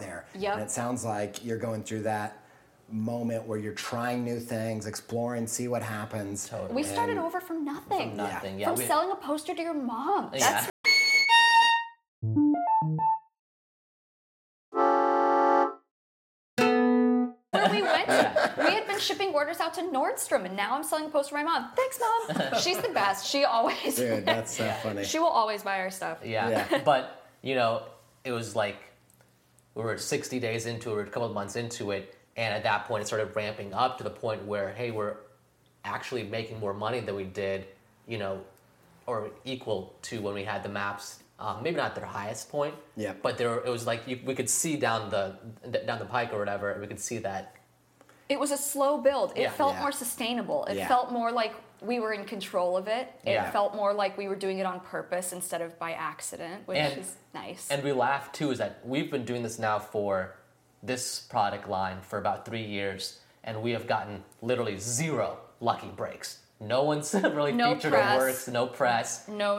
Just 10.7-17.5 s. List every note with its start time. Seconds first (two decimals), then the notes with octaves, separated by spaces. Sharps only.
10.86 C#7
11.30 A#5
12.22 A2
12.36 D4
12.54 F5
12.67 A5
12.82 D#3
12.99 A5
14.75 C#4 F4 G4 A4
16.58 B3 A4